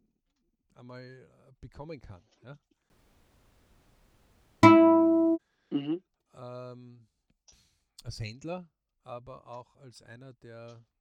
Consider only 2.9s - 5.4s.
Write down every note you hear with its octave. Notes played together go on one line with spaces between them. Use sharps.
E4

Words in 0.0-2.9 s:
einmal äh, bekommen kann. Ja?